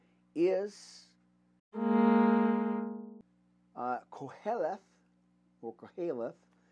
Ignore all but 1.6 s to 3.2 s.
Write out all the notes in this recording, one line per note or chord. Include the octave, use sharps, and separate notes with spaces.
G#3 A#3